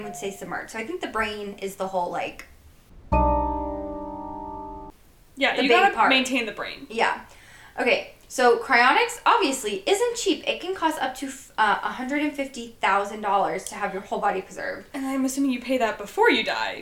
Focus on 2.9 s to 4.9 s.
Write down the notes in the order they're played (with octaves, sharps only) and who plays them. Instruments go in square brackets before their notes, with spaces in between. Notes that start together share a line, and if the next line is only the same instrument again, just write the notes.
[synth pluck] B1 D#5 D#7 [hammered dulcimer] G3 D4 D#4